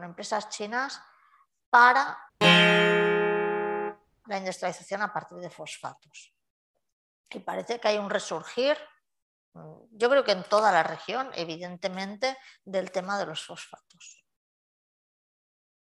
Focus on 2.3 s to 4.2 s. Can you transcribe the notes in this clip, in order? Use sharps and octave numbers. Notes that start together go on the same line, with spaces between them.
F3 G#3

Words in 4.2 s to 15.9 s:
la industrialización a partir de fosfatos. Y parece que hay un resurgir, mm, yo creo que en toda la región, evidentemente, del tema de los fosfatos.